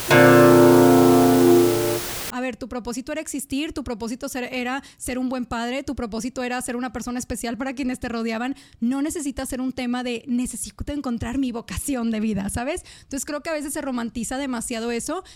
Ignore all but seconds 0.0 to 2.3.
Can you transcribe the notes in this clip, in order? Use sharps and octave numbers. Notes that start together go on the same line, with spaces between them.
A#2 D3 C4 F4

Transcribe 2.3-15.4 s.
A ver, tu propósito era existir, tu propósito era ser un buen padre, tu propósito era ser una persona especial para quienes te rodeaban. No necesitas ser un tema de necesito encontrar mi vocación de vida, ¿sabes? Entonces creo que a veces se romantiza demasiado eso.